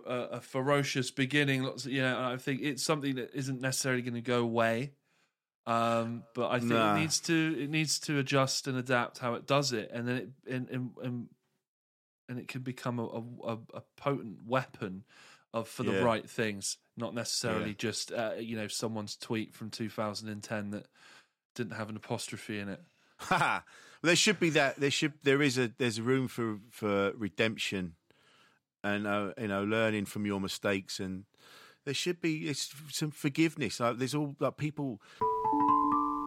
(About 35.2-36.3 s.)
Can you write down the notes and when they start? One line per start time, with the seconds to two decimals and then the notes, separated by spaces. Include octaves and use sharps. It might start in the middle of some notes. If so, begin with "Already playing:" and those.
35.21 A4 B5
35.44 A5
35.53 D4
35.60 B5
35.68 C6
35.84 D4
35.92 D6